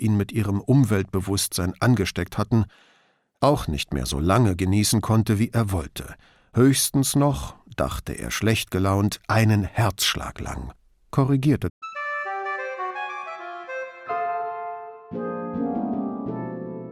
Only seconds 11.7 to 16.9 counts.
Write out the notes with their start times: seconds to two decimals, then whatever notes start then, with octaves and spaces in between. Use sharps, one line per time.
11.83 E6
11.95 D5
12.25 G4
12.45 D5
12.58 C5
12.78 F#4
12.95 G#5
13.09 D6
13.27 E5
13.39 F4
13.68 C5
14.06 A4 F5 C6 D#6 E6 A6
15.11 F3 A#3 D4 G#4 C5
15.54 G3 A#3 B3 C#4
15.75 G#3 A3 E4
15.93 C#4 G4
16.26 B2 F3 E4 A4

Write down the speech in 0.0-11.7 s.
ihn mit ihrem Umweltbewusstsein angesteckt hatten, auch nicht mehr so lange genießen konnte, wie er wollte. Höchstens noch, dachte er schlecht gelaunt, einen Herzschlag lang, korrigierte